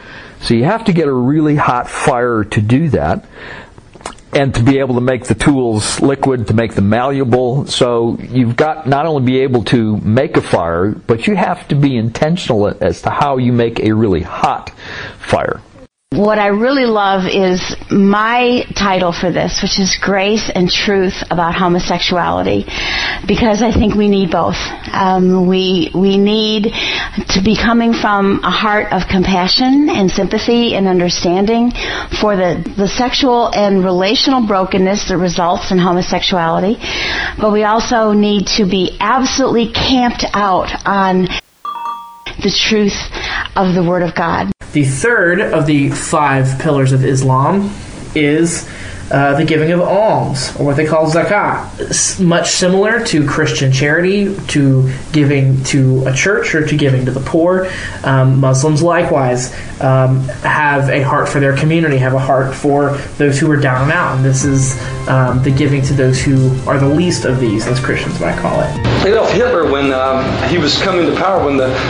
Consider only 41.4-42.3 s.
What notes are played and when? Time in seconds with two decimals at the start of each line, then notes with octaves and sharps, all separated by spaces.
41.65 D6
41.75 A#5
41.85 D6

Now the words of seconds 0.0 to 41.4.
So you have to get a really hot fire to do that. And to be able to make the tools liquid, to make them malleable. So you've got not only be able to make a fire, but you have to be intentional as to how you make a really hot fire. What I really love is my title for this, which is Grace and Truth about Homosexuality, because I think we need both. Um, we, we need to be coming from a heart of compassion and sympathy and understanding for the, the sexual and relational brokenness that results in homosexuality, but we also need to be absolutely camped out on